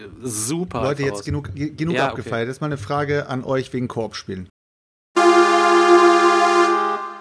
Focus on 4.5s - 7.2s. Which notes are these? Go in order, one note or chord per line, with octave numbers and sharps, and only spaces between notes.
G#3 F4 G4